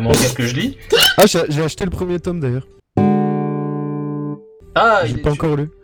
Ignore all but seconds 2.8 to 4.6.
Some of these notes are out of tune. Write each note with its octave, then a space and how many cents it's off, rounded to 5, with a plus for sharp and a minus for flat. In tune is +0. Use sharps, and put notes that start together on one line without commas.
D3 +0 G#3 -20 F#4 +0